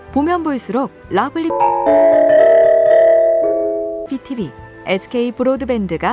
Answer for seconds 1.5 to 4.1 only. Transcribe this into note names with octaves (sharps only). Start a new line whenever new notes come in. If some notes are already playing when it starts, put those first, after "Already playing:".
Already playing: F4 A#4 C#5 A5 B5
G#5 A#5
D4 F4 A4 C#5 E5
D#5
D#5
G4 A#4 D5 E5
D#5
D#5
F4 A#4 C#5 E5
E4 G#4 C5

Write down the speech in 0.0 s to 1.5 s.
보면 볼수록 lovely